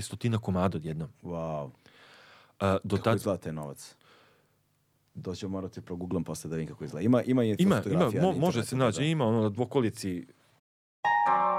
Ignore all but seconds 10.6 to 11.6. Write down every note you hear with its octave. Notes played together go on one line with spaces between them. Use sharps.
G#5 A#5
F#3 C4 D5